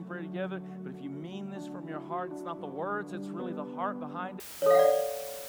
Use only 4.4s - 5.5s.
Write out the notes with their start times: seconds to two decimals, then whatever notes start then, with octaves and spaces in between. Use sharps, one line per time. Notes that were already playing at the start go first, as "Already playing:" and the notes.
4.62 C#5
4.66 A4
4.71 F5
4.75 F#5
4.79 D5